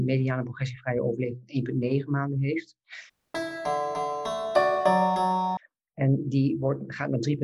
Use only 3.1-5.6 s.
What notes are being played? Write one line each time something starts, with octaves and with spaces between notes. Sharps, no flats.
E4 E5
D3
D3
A3
F#4 D5
F#3 D5
F#3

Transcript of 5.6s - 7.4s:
En die wordt, gaat naar